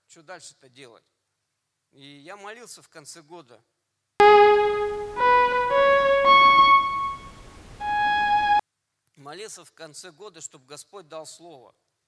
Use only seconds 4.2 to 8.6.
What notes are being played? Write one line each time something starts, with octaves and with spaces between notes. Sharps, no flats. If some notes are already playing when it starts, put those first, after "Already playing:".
Already playing: G#4
B4
C#5
C#6
G#5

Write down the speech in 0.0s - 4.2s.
Что дальше-то делать? И я молился в конце года.